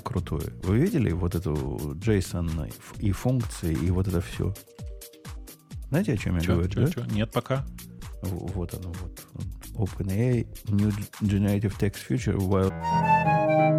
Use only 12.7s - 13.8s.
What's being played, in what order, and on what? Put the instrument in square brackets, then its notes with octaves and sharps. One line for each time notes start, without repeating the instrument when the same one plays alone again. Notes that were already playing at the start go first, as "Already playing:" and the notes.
Already playing: [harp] E2
[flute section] A#5
[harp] C3 E3 G#3
[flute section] A5
[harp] D#3 [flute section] G#5
[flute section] G5
[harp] G#3 B3 E4